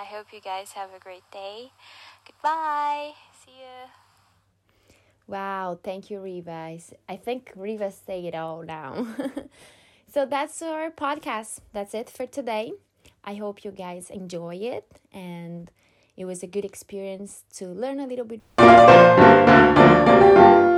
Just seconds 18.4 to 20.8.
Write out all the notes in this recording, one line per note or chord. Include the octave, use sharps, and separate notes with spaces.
A#2 A#3 D5
F5
D5
A#2 F3 A#3 C5
G2 D3 A#3
D2 D3 A#3
D2 D3 F3 A#3 D5
D2 C3 A#3 D5
G4
G2 G3 A#3 F4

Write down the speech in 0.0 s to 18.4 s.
hope you guys have a great day. Goodbye. See you. Wow, thank you, Riva. I think Riva said it all now. so that's our podcast. That's it for today. I hope you guys enjoy it and it was a good experience to learn a little bit